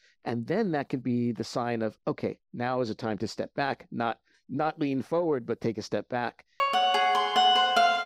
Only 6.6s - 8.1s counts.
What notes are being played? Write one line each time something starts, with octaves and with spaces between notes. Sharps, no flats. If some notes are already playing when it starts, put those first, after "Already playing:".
Already playing: C#5
F#5
G#4
C6
F#5
C5
F5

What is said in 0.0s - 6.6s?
And then that could be the sign of, okay, now is a time to step back, not not lean forward, but take a step back,